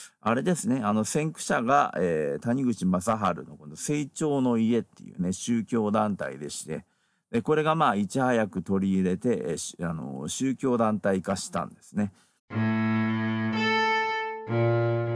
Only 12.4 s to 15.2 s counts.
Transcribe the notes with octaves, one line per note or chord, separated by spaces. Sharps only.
A2
A4
A#2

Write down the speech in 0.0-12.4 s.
あれですね、あの先駆者が、えー、谷口正治のこの成長の家っていうね、宗教団体でして、で、これがまあいち早く取り入れて、え、あの、宗教団体化したんですね。